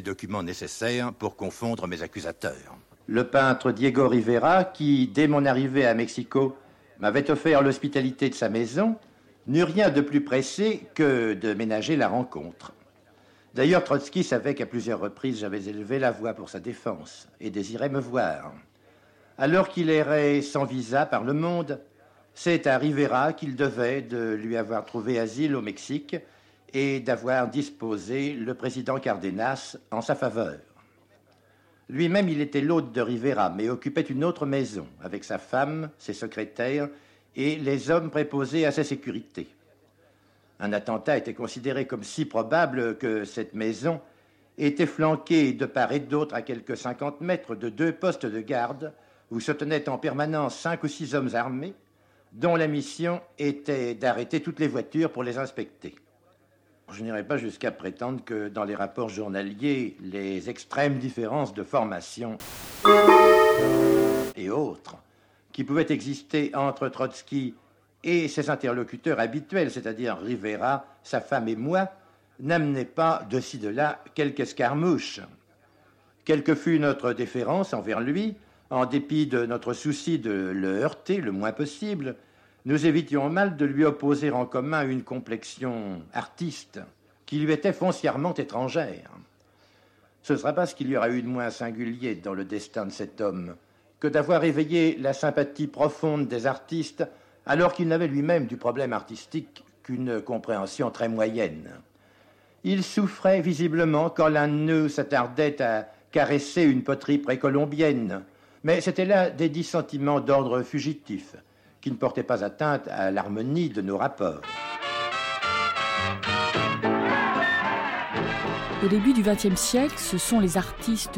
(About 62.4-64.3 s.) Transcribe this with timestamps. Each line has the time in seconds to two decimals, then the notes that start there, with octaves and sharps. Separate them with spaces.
62.85 G#3 G4 G#4 D#6
63.07 F#4 A4 D#5 A5
63.54 A2 C3